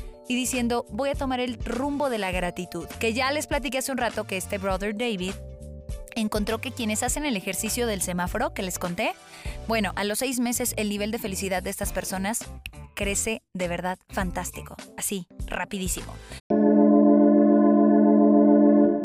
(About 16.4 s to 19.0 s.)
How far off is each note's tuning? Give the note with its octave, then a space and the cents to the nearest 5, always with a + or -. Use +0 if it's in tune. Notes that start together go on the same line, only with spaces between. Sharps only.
G#3 +35 D4 +0 F4 -35